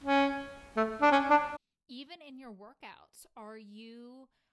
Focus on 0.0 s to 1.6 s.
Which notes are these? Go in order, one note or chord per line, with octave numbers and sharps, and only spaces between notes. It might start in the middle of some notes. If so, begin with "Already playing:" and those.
C#4
A3
D4
C#4
D4